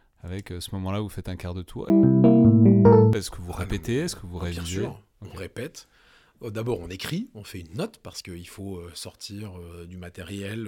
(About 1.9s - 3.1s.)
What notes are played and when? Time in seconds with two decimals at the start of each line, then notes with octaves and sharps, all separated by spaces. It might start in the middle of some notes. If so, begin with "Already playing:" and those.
Already playing: G3 E4
2.03 C3
2.24 A#3 E4
2.45 A2
2.66 G3
2.85 A2 A#4
2.92 A4